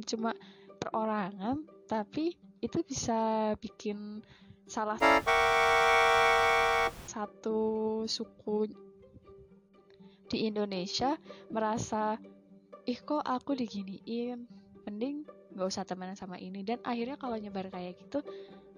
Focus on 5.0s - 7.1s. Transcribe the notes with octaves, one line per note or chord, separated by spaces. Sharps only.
C#4 E4 A4 D5 F5 A#5
A#4 E5 F#5 G5 C#6 D6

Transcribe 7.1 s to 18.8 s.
satu suku di Indonesia merasa ih kok aku diginiin mending gak usah temenan sama ini dan akhirnya kalau nyebar kayak gitu